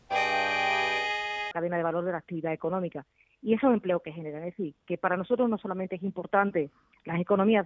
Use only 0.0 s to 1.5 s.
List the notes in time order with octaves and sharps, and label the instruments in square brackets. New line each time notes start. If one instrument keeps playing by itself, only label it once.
[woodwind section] G2 G5 [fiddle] G#4 D#5